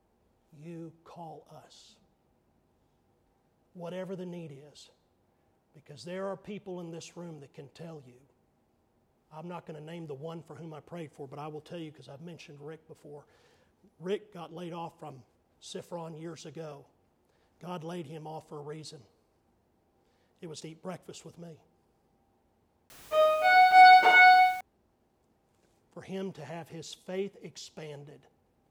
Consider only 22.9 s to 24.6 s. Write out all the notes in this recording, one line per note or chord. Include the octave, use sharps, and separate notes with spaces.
D#5
F#5
F#5
F#5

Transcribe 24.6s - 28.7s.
for him to have his faith expanded,